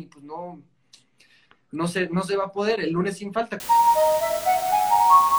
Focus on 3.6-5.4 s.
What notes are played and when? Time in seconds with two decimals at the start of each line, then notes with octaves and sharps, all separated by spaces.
3.69 A#5
3.95 D#5
4.20 E5
4.46 F#5
4.72 G#5
4.91 A#5
5.10 C#6